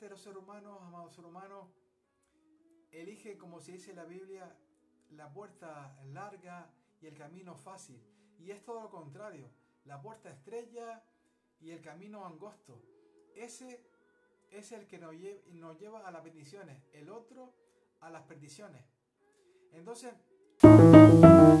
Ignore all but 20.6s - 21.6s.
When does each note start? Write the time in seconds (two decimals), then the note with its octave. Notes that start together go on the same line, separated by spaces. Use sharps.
20.64 A2 D#4
20.79 E3
20.93 A2 D#4
21.09 E3
21.23 F#2 E4
21.38 D#3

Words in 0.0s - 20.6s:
de los seres humanos, amados seres humanos, elige, como se dice en la Biblia, la puerta larga y el camino fácil. Y es todo lo contrario. La puerta estrella y el camino angosto. Ese es el que nos lleva, a las bendiciones. El otro a las perdiciones. Entonces,